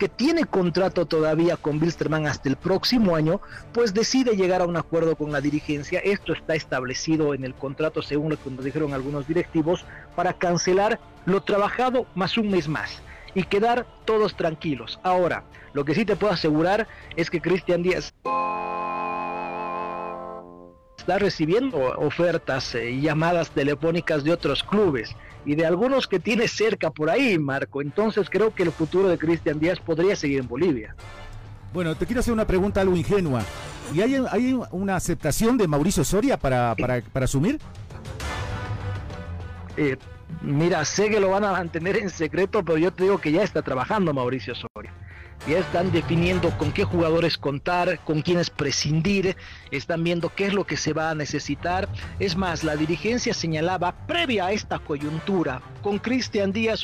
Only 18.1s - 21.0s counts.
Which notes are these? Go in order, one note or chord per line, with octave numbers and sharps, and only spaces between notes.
F2 A3 C4 C5 G#5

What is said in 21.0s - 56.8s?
está recibiendo ofertas y llamadas telefónicas de otros clubes y de algunos que tiene cerca por ahí, Marco. Entonces creo que el futuro de Cristian Díaz podría seguir en Bolivia. Bueno, te quiero hacer una pregunta algo ingenua. ¿Y hay, hay una aceptación de Mauricio Soria para, para, para asumir? Eh, mira, sé que lo van a mantener en secreto, pero yo te digo que ya está trabajando Mauricio Soria ya están definiendo con qué jugadores contar, con quiénes prescindir, están viendo qué es lo que se va a necesitar. Es más, la dirigencia señalaba, previa a esta coyuntura, con Cristian Díaz